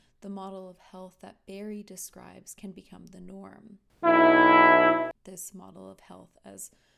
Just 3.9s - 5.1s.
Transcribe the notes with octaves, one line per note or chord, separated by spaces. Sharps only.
B1 E4